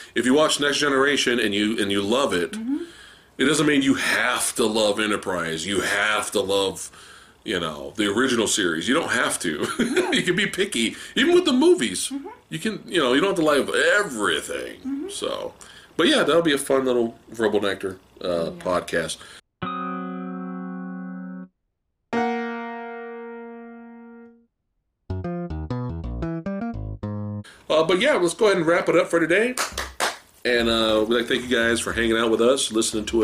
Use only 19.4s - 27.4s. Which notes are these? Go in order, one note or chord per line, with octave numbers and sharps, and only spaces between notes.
F#3 C4 D#6
A#3 F#5
F#2
F3
D#2
B2
E2
A#1
E3
G3
A#3
G#1
G#2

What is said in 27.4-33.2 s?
Uh, but yeah, let's go ahead and wrap it up for today. And uh, we'd like to thank you guys for hanging out with us, listening to